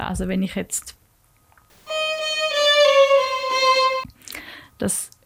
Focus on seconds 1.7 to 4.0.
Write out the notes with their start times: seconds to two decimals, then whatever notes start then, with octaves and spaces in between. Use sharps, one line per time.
1.88 D#5
2.20 D#5
2.54 D5
2.85 C#5
3.18 C5
3.49 C5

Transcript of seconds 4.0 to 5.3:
das